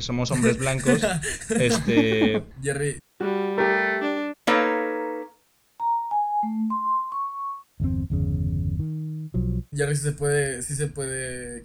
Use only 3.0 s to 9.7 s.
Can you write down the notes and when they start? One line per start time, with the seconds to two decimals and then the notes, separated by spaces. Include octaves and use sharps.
3.21 G3 F#4
3.58 A3 G4 A#4
4.01 D4
4.47 A#3 D#4 A4 B4 C#5 F5
5.80 A#5
6.11 G#5
6.43 A3
6.70 C6
7.12 C#6
7.80 G1 E2 C3 C4
8.10 G1 E2 C#3
8.79 D#3
9.34 B1 F3 F#3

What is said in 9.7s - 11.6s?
Jerry sí se puede sí se puede